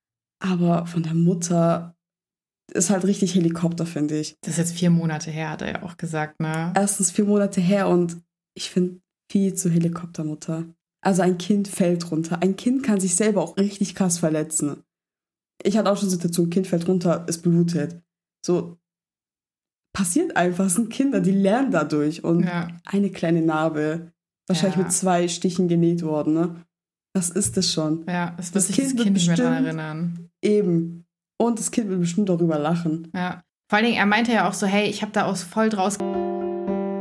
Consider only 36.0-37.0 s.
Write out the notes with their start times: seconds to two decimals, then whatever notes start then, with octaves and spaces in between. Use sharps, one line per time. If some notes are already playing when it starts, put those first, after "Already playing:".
Already playing: G3 F4
36.14 F4
36.41 F4
36.67 G3